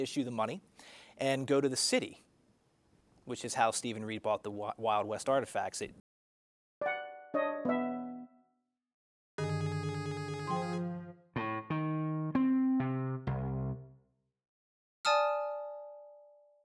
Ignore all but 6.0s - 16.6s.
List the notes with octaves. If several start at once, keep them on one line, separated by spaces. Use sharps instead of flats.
D5 F#5
D4 C#5 D#5
B3 E5
G2 D3 D#3 G#4
F3 G5 C6
A2
D#3
C4
C3
C2
D5 G#5 A5 D#6 F6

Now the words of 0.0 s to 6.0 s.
issue the money, and go to the city, which is how Stephen Reed bought the Wild West artifacts that,